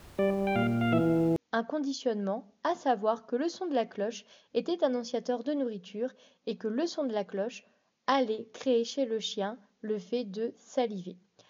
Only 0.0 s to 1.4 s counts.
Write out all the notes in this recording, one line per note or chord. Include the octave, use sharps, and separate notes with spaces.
G3 D5
G5
A#2 F5
F5
E3 E5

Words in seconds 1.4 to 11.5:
un conditionnement, à savoir que le son de la cloche était annonciateur de nourriture et que le son de la cloche allait créer chez le chien le fait de saliver.